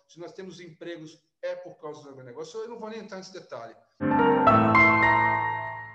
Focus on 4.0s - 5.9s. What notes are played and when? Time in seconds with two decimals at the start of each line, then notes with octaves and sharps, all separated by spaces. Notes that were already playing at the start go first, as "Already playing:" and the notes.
Already playing: G2 D3 A3 C4
4.11 A5
4.19 A#4 A#5
4.47 A2 E3 A3 E5 E6
4.75 C6 C7
5.03 A#5 A#6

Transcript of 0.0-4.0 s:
Se nós temos empregos é por causa do agronegócio. Eu não vou nem entrar nesse detalhe,